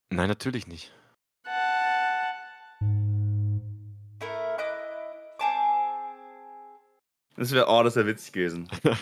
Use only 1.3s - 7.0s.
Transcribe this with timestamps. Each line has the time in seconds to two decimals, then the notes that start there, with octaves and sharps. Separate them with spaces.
1.47 F#5 A5
2.81 G#2
4.21 A3 E4 A#4
4.58 E4 D#5 D6 F#6
5.39 C4 G#4 A5 D6